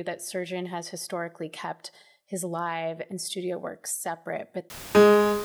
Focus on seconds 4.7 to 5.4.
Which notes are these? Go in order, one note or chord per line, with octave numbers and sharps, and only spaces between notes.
G#3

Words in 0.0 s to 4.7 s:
that Surgeon has historically kept his live and studio work separate, but